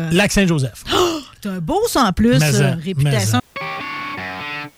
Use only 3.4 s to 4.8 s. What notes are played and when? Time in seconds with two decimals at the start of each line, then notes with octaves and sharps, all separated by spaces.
3.57 G4 C#5
3.81 D4 C#5
4.18 F#2
4.39 D3